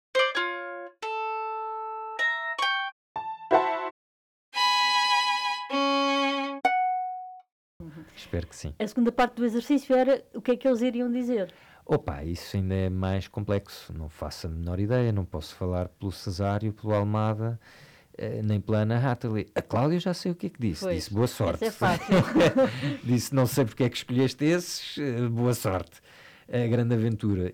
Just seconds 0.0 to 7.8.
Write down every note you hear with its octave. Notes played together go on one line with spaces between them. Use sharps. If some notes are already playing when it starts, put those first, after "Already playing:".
C5 D5
F4 C#5
A4
E5 A#5
G5 C#6
A5
E4 F#4 C5 E5 F#5 A5
G#5 B5
C#4
F#5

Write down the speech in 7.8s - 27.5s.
Uhum. Espero que sim. A segunda parte do exercício era o que é que eles iriam dizer. Opa, isso ainda é mais complexo, não faço a menor ideia, não posso falar pelo Cesário, pelo Almada, eh, nem pela Ana Hathaway. A Cláudia já sei o que é que disse, pois, disse boa sorte. é disse não sei porque é que escolheste esses, eh, boa sorte. A grande aventura.